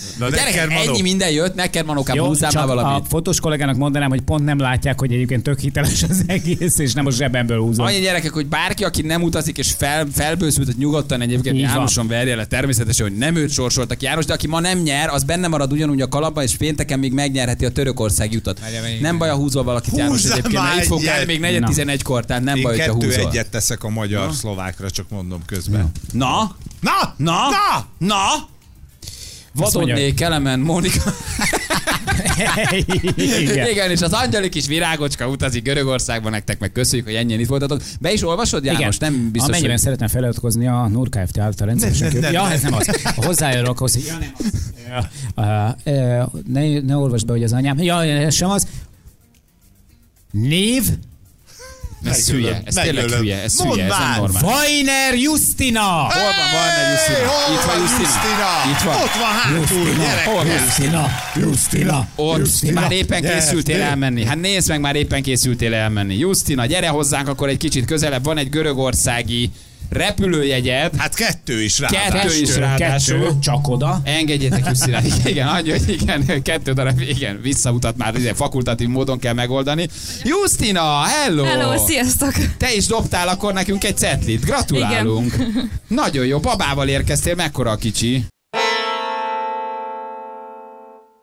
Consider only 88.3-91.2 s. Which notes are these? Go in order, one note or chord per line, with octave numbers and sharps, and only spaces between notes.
A3 A#3 C4